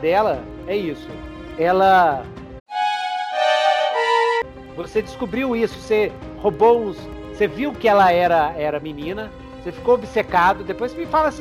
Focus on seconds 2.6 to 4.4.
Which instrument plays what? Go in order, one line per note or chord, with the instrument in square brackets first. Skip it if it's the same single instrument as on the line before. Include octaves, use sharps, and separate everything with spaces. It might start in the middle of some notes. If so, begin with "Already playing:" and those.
[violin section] F#5 G#5
D5 D#5 F#5 G5 A5
A#4 A5 B5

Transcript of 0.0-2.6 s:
dela é isso. Ela.